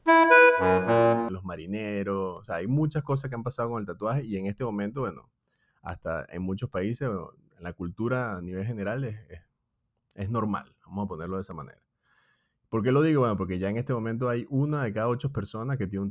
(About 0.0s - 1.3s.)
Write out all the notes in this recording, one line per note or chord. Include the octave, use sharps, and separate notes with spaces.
E4
B4
F#2
A#2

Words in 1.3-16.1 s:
de los marineros, o sea, hay muchas cosas que han pasado con el tatuaje y en este momento, bueno, hasta en muchos países, en la cultura a nivel general es, es, normal, vamos a ponerlo de esa manera. ¿Por qué lo digo? Bueno, porque ya en este momento hay una de cada ocho personas que tiene un